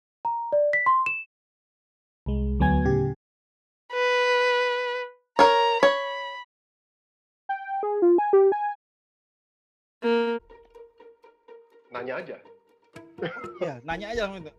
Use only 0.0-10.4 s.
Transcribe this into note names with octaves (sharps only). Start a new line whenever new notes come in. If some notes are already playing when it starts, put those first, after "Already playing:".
A#5
D5
B6
C6
E7
C2 G#3
D2 F#3 B3 G#5 G#6
A2 C#3 G4
B4
A#4 C#5 A#5
C#5 B5
G5
G#4
F4
G#5
G4
G#5
A#3